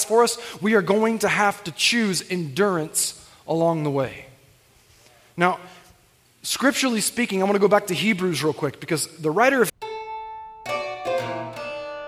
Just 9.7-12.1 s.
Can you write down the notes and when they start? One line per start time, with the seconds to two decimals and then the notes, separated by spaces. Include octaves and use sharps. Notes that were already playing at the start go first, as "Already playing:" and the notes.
9.82 A4
10.66 F#4 D5
11.05 F4 C5
11.18 A#2 D#3 E3
11.53 D#3 D4